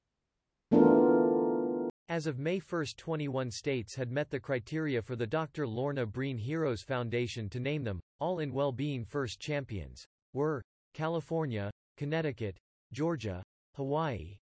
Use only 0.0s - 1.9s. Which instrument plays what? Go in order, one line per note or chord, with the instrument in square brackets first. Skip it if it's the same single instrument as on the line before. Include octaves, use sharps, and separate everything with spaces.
[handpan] E3 A3 B3 D4 F4 A#4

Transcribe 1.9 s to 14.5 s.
As of May 1, 21 states had met the criteria for the Dr. Lorna Breen Heroes Foundation to name them, all in well-being first champions, were, California, Connecticut, Georgia, Hawaii,